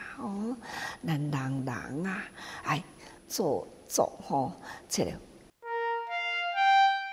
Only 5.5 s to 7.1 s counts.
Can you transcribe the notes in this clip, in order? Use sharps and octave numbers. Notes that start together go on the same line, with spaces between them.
A#4
F5
G5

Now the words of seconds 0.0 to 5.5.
哦，咱人人啊，爱做做吼，这个